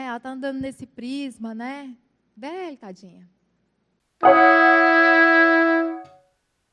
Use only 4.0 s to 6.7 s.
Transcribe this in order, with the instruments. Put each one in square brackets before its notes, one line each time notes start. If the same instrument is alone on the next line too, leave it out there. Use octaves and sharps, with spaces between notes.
[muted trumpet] E4 [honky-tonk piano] C#5 F#5 D#6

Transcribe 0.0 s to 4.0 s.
Ela está andando nesse prisma, né? Bem, tadinha.